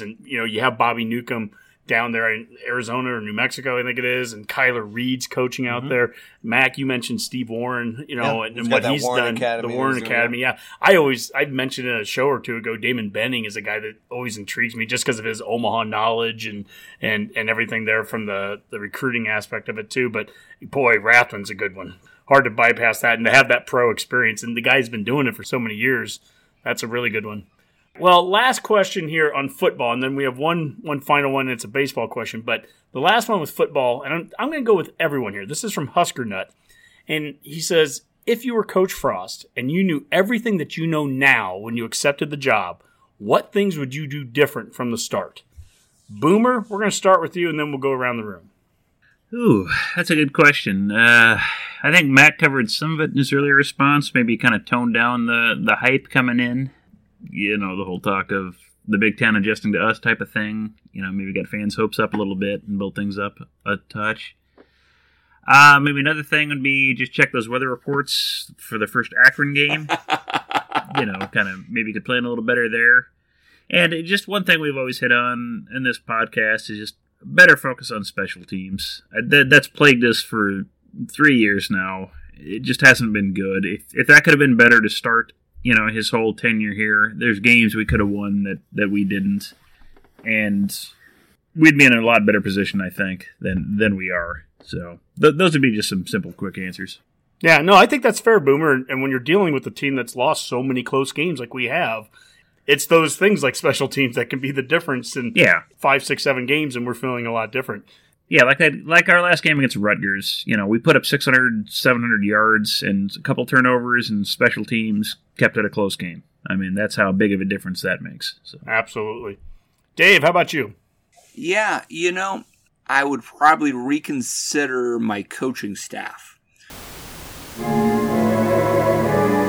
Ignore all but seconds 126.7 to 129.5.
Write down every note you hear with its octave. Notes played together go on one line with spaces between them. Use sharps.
D2 A#2 D3 F4 G#4
D#2 A2 F4 B4 C#5 E5
A2 D3 G3 G#4 B4 D5